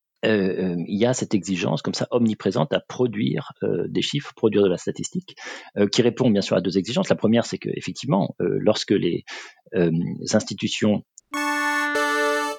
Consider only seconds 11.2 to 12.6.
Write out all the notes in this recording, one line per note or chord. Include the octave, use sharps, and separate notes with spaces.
D4 A5 C#6
A4 D5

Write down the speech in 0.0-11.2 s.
euh, il y a cette exigence comme ça omniprésente à produire euh, des chiffres, produire de la statistique, euh, qui répond bien sûr à deux exigences. La première, c'est que effectivement, lorsque les institutions